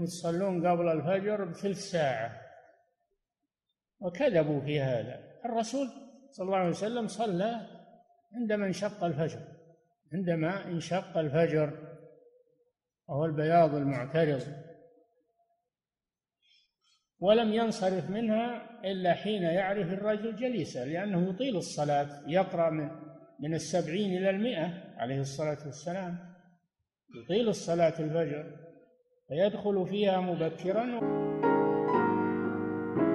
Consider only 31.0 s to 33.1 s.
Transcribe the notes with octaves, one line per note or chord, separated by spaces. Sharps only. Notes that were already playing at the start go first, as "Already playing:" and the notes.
Already playing: D#3 G#3 C#4 G#4
D#3 G#3 C#4 A#4 A#5
B5
G#2 F#3 A#3 A#4 A#5
G#2 F#3 A#3
E3 G#3 C#4 E4